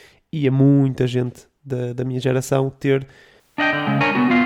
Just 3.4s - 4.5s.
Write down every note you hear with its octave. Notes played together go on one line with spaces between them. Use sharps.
D4 D#5 F#5 G5
D3
C#3 G#3
D4 A#4 C#5 G#5
B3 F#4
B3 F4 F5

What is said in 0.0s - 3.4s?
e a muita gente da, da minha geração ter